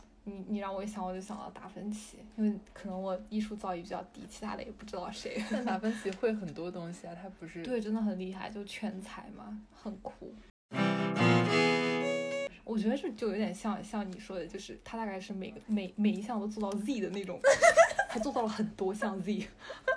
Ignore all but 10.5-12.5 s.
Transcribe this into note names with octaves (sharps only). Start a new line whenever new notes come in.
C3 E3 G3
A#2 F3 B3
E3 B3 G#4
C#5